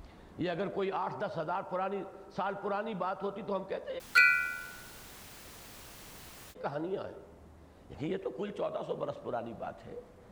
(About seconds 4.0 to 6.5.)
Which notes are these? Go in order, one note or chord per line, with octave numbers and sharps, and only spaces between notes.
F6 F#6 B6 D7 D#7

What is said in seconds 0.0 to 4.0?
یہ اگر کوئی آٹھ دس ہزار پرانی، سال پرانی بات ہوتی تو ہم کہتے ہیں